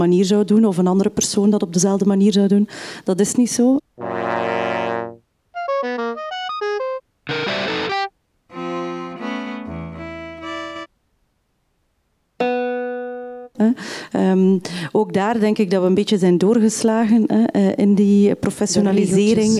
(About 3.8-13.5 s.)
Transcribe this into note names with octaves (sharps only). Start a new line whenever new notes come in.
F#2 A#2
F5
C#5
B3
A#3
D#5
F#5
D#6
G#4
C5
D3 A#4
G3 F#4 G4 C5 D5 E5
F2 D#4 A4 B4
G4 G5
F3 C4 F4
A3 B3 C#4
E2
E4
E4 D5
B3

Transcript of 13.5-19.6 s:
Hè. Um, ook daar denk ik dat we een beetje zijn doorgeslagen hè, eh, in die professionalisering,